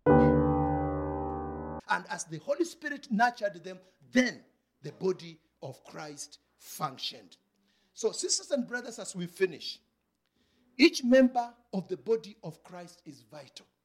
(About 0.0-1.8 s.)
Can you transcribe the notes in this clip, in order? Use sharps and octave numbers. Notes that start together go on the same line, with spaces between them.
D#2 D3 B4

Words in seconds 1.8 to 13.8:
And as the Holy Spirit nurtured them, then the body of Christ functioned. So, sisters and brothers, as we finish, each member of the body of Christ is vital.